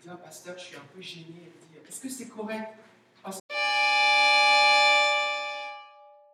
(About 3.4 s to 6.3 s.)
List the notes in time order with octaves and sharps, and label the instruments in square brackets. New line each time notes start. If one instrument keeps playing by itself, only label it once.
[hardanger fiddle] D5 G#5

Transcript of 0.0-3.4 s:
dit Ah, pasteur, je suis un peu gêné. Elle dit Est-ce que c'est correct? Parce